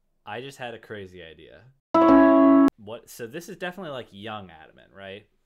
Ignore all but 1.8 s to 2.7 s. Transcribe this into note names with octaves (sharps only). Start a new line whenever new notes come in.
E4
C#5
C#4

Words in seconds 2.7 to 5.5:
What? So this is definitely like young Adamant, right?